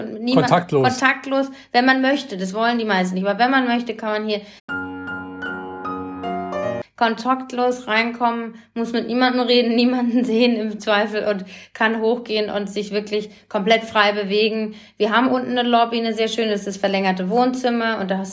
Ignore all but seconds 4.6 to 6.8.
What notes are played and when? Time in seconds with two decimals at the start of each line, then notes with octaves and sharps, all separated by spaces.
4.68 F#2 F6
5.07 F#2 F6
5.42 F#6
5.46 F#3 F6
5.84 F#2 D#6
6.23 F#3 F5
6.52 D5
6.62 A#2 D#5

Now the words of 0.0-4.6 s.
und niemand... Kontaktlos. Kontaktlos, wenn man möchte. Das wollen die meisten nicht. Aber wenn man möchte, kann man hier